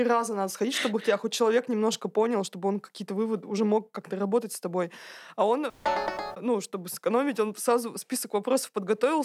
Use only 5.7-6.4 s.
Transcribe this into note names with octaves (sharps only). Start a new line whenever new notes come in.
F#3 A3 D4 F#4
G#4
F#4
G#4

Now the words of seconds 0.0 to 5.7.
раза надо сходить, чтобы тебя хоть человек немножко понял, чтобы он какие-то выводы уже мог как-то работать с тобой. А он,